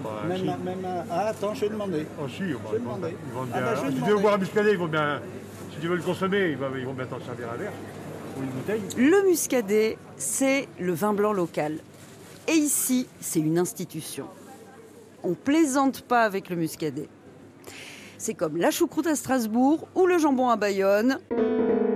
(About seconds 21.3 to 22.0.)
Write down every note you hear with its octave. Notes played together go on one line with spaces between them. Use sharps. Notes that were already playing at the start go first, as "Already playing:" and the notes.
A#3
A3 B3
A3
G#3 A#3
G#3 A#3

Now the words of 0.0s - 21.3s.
même, un- même un- Ah, attends, je vais demander. Oh si, bah, Je vais ils vont, demander. ils vont Ah, bien. bah, je vais si tu veux boire un muscadet, ils vont bien. Si tu veux le consommer, ils vont, ils vont bien t'en servir un verre ou une bouteille. Le muscadet, c'est le vin blanc local. Et ici, c'est une institution. On plaisante pas avec le muscadet. C'est comme la choucroute à Strasbourg ou le jambon à Bayonne.